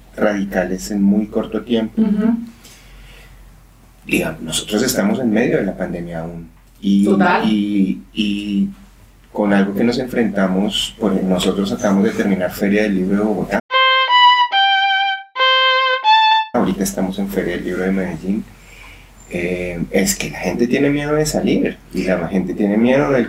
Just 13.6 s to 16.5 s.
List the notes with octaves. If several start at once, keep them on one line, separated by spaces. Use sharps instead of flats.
C5
B5
G5
C5
A5